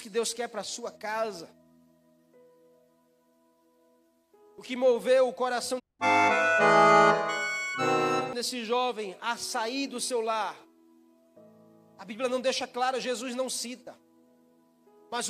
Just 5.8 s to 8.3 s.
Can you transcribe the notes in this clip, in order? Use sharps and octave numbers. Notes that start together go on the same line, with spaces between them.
G#2 C4 F5 A5 C#6 D6
B4 E5
E3 G#3 A3 G#4 D5 D#5
C#6 F#6
B2 D#3 C4 E6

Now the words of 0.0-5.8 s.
que Deus quer para a sua casa. O que moveu o coração